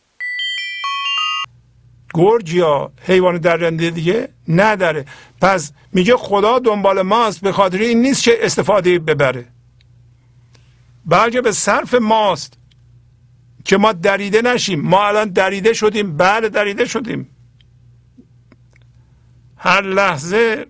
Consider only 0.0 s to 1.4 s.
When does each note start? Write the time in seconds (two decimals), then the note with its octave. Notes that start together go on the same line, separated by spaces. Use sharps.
0.20 B6
0.39 G7
0.58 D7
0.84 C#6
1.05 F7
1.18 D#6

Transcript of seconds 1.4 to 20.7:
گرگ یا حیوان درنده دیگه نداره. پس میگه خدا دنبال ماست به خاطر این نیست که استفاده ببره. بلکه به صرف ماست که ما دریده نشیم. ما الان دریده شدیم. بله دریده شدیم. هر لحظه